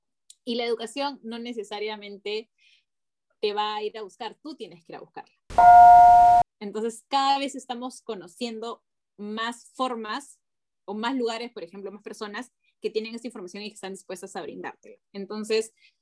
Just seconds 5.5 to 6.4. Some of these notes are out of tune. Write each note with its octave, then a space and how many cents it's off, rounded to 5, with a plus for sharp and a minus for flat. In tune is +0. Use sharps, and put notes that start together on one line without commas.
F5 +30 A#5 +0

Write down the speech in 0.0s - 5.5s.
Y la educación no necesariamente te va a ir a buscar, tú tienes que ir a buscarla.